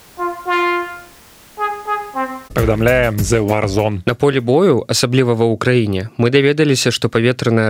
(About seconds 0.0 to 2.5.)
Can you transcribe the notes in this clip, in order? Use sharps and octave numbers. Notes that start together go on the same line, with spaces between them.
F4
F4
G#4
G#4
C4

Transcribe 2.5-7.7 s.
паведамляе The Warzone. На поле бою, асабліва ва ўкраіне, мы даведаліся, што паветраная